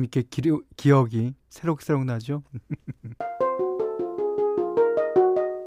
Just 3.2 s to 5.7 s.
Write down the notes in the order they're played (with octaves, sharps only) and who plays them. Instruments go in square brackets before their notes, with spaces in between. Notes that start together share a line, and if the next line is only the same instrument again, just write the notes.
[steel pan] F5
C5
F#4
A4
F4
G#4
G#4
F4
A#4
D#5
F#4
D#5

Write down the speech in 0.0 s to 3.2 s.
이렇게 기, 기억이 새록새록 나죠?